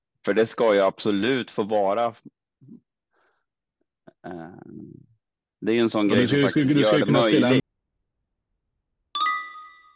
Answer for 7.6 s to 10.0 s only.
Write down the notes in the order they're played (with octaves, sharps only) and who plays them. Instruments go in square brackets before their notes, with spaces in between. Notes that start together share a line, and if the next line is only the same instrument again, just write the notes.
[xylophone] D6
D#6
B6